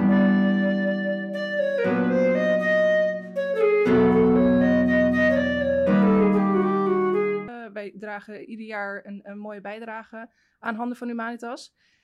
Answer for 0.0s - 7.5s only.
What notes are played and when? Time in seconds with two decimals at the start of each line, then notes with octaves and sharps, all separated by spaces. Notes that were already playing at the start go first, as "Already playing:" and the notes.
Already playing: E3 G3 B3 D4
0.08 D5
1.33 D5
1.59 C#5
1.78 A#4
1.84 A#2 F#3 B3 D4 B4
2.10 C5
2.35 D#5
2.59 D#5
3.36 C#5
3.55 A4
3.61 G#4
3.85 E2 B2 F#3 B3 A4
4.11 A4
4.36 C#5
4.61 D#5
4.85 D#5
5.11 D#5
5.30 C#5
5.36 D5
5.61 C#5
5.86 D#3 G3 A#3 D#4 B4
6.03 A4
6.20 G#4
6.32 G#4
6.37 G4
6.54 F#4
6.62 G4
6.87 F#4
7.13 G#4